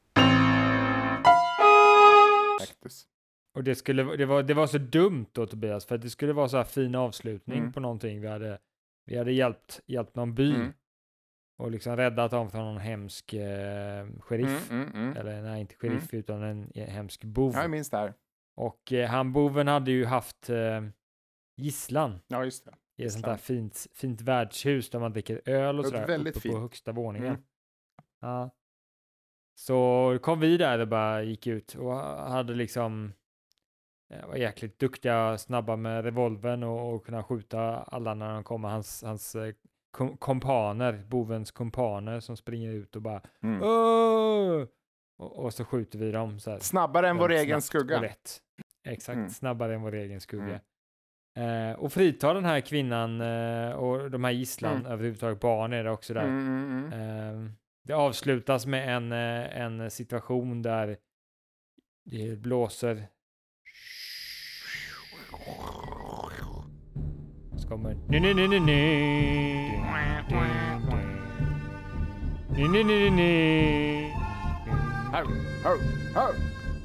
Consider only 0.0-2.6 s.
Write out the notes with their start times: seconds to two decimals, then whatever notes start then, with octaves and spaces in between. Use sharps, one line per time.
0.16 A1 C4 F7
1.25 F5 B5
1.59 G#4 D#6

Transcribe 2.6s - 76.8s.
kaktus. Och det, skulle, det, var, det var så dumt då Tobias, för det skulle vara så här fin avslutning Mm. på någonting. Vi hade, vi hade hjälpt, hjälpt någon by. Mm. och liksom räddat dem från någon hemsk eh, sheriff. Mm, mm, mm. Eller nej, inte sheriff utan en eh, hemsk bov. Ja, jag minns det här. Och eh, han boven hade ju haft eh, gisslan Ja, just det. I ett sånt där fint, fint värdshus där man dricker öl och Det sådär uppe på fint. högsta våningen. Mm. Ja. Så kom vi där och bara gick ut och hade liksom eh, var jäkligt duktiga, snabba med revolvern och, och kunna skjuta alla när de kommer. Hans, hans eh, kom, kompaner, bovens kompaner som springer ut och bara Mm. Och, och så skjuter vi dem så här. Snabbare än vår egen skugga. Exakt, Mm. snabbare än vår egen skugga. Eh, och frita den här kvinnan eh, och de här gisslan, Mm. överhuvudtaget barn är det också där. Mm, mm, mm. Eh, det avslutas med en, eh, en situation där det blåser. Så kommer. Nej, nej, nej, nej, nej. Här, här, här.